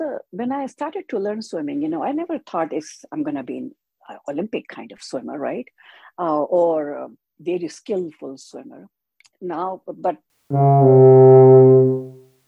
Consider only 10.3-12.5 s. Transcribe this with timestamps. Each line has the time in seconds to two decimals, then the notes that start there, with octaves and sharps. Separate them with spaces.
10.51 C#3
10.82 C3